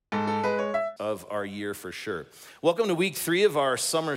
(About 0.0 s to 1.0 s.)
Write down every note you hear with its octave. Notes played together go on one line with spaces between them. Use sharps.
G#2 A4
A4
G#3 B4
C#5
E5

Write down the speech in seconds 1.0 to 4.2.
of our year for sure. Welcome to week three of our summer